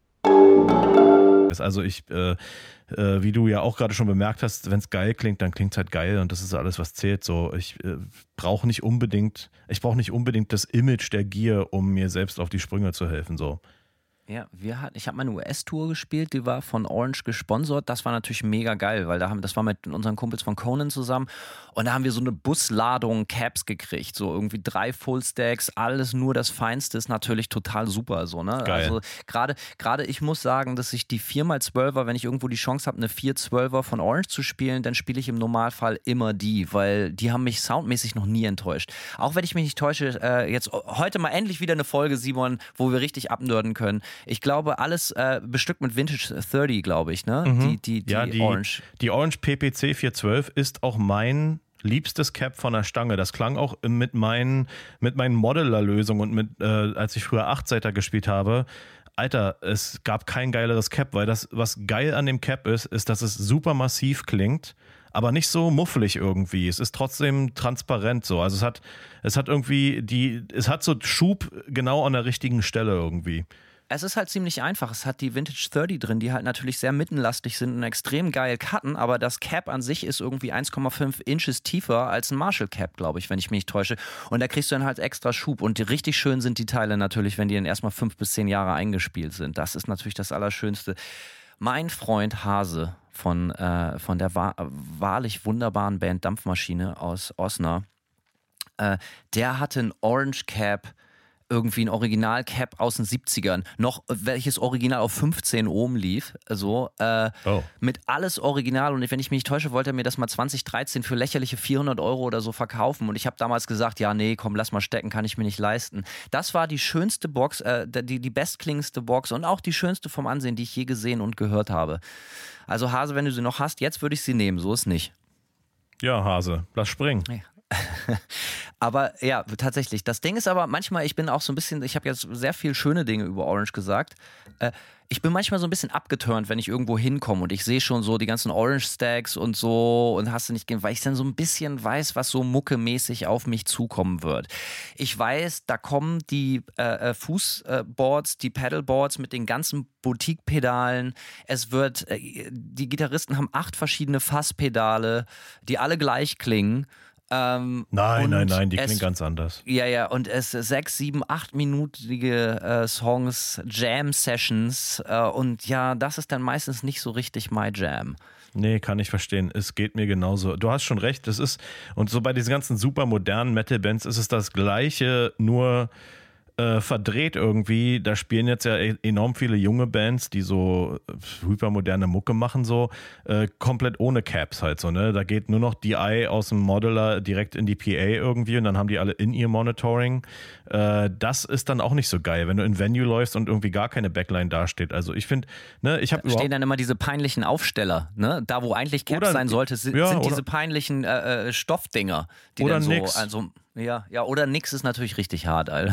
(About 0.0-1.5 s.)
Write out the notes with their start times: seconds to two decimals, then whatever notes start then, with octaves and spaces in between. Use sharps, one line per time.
0.25 G2 A4 G#5
0.56 A#1
0.69 C#4 A4
0.83 G2 G3
0.94 A4 F5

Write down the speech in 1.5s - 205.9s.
Also ich, äh, äh, wie du ja auch gerade schon bemerkt hast, wenn es geil klingt, dann klingt es halt geil und das ist alles, was zählt. So, ich äh, brauche nicht unbedingt, ich brauche nicht unbedingt das Image der Gear, um mir selbst auf die Sprünge zu helfen. So. Ja, wir hatten, ich habe meine US-Tour gespielt, die war von Orange gesponsert. Das war natürlich mega geil, weil da haben, das war mit unseren Kumpels von Conan zusammen und da haben wir so eine Busladung Caps gekriegt, so irgendwie drei Fullstacks, alles nur das Feinste ist natürlich total super, so ne. Geil. Also gerade gerade ich muss sagen, dass ich die 4x12er, wenn ich irgendwo die Chance habe, eine 412er von Orange zu spielen, dann spiele ich im Normalfall immer die, weil die haben mich soundmäßig noch nie enttäuscht. Auch wenn ich mich nicht täusche, äh, jetzt heute mal endlich wieder eine Folge, Simon, wo wir richtig abnörden können. Ich glaube, alles äh, bestückt mit Vintage 30, glaube ich, ne? Die, die, die, ja, die Orange. Die Orange PPC 412 ist auch mein liebstes Cap von der Stange. Das klang auch mit meinen, mit meinen Modeler-Lösungen und mit, äh, als ich früher Achtseiter gespielt habe. Alter, es gab kein geileres Cap, weil das, was geil an dem Cap ist, ist, dass es super massiv klingt, aber nicht so muffelig irgendwie. Es ist trotzdem transparent so. Also es hat, es hat irgendwie die, es hat so Schub genau an der richtigen Stelle irgendwie. Es ist halt ziemlich einfach. Es hat die Vintage 30 drin, die halt natürlich sehr mittenlastig sind und extrem geil cutten, aber das Cap an sich ist irgendwie 1,5 Inches tiefer als ein Marshall Cap, glaube ich, wenn ich mich nicht täusche. Und da kriegst du dann halt extra Schub. Und richtig schön sind die Teile natürlich, wenn die dann erstmal fünf bis zehn Jahre eingespielt sind. Das ist natürlich das Allerschönste. Mein Freund Hase von, äh, von der wahr, wahrlich wunderbaren Band Dampfmaschine aus Osnabrück. Äh, der hatte ein Orange Cap irgendwie ein Original-Cap aus den 70ern, noch welches Original auf 15 Ohm lief, so äh, oh. mit alles Original und wenn ich mich nicht täusche, wollte er mir das mal 2013 für lächerliche 400 Euro oder so verkaufen und ich habe damals gesagt, ja nee, komm, lass mal stecken, kann ich mir nicht leisten. Das war die schönste Box, äh, die, die bestklingendste Box und auch die schönste vom Ansehen, die ich je gesehen und gehört habe. Also Hase, wenn du sie noch hast, jetzt würde ich sie nehmen, so ist nicht. Ja, Hase, lass springen. Ja. aber ja, tatsächlich. Das Ding ist aber manchmal, ich bin auch so ein bisschen, ich habe jetzt sehr viel schöne Dinge über Orange gesagt. Äh, ich bin manchmal so ein bisschen abgeturnt, wenn ich irgendwo hinkomme und ich sehe schon so die ganzen Orange Stacks und so und hast du nicht, weil ich dann so ein bisschen weiß, was so muckemäßig auf mich zukommen wird. Ich weiß, da kommen die äh, äh Fußboards, die Pedalboards mit den ganzen Boutique-Pedalen. Es wird, äh, die Gitarristen haben acht verschiedene Fasspedale, die alle gleich klingen. Ähm, nein, nein, nein, die klingen ganz anders. Ja, ja, und es sechs, sieben, achtminütige äh, Songs, Jam-Sessions äh, und ja, das ist dann meistens nicht so richtig my Jam. Nee, kann ich verstehen. Es geht mir genauso. Du hast schon recht, es ist, und so bei diesen ganzen super modernen Metal-Bands ist es das Gleiche, nur äh, verdreht irgendwie. Da spielen jetzt ja e-, enorm viele junge Bands, die so äh, hypermoderne Mucke machen, so äh, komplett ohne Caps halt so, ne? Da geht nur noch DI aus dem Modeler direkt in die PA irgendwie und dann haben die alle in ihr Monitoring. Äh, das ist dann auch nicht so geil, wenn du in Venue läufst und irgendwie gar keine Backline dasteht. Also ich finde, ne, ich habe stehen dann immer diese peinlichen Aufsteller, ne? Da wo eigentlich Caps sein sollte, sind, ja, sind diese peinlichen äh, äh, Stoffdinger, die oder dann so, nix. also ja, ja, oder nix ist natürlich richtig hart, Alter.